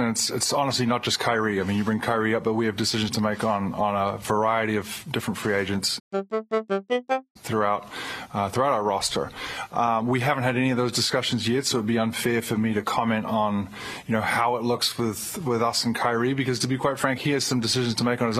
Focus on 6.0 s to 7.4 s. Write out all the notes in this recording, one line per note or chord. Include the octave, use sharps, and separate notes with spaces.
G3
A3
A3
G3
B3
C4